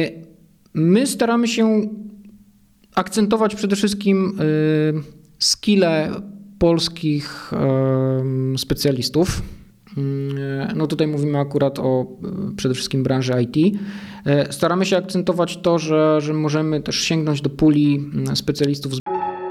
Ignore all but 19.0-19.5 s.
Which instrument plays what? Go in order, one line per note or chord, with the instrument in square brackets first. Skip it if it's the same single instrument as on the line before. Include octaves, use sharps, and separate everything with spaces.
[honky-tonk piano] F#3 G#5
A5
G#5